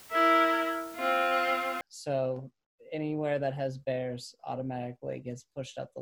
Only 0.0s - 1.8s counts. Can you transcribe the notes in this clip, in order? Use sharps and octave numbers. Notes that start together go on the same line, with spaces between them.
E4 A#4
C4 F4